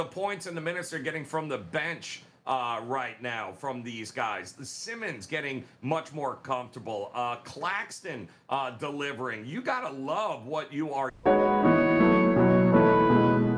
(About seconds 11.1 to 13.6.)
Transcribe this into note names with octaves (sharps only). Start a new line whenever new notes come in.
G#3 D#4 F#4 B4 C#5
E3 B3 D#4 C#5
F#3 A3 E4 B4
B2 F#3 B3 E4 C#5
E3 A3 D#4 A4 B4 C#5
B2 G#3 B3 E4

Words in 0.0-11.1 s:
points and the minutes they're getting from the bench uh, right now from these guys. The Simmons getting much more comfortable. Uh, Claxton uh, delivering. You gotta love what you are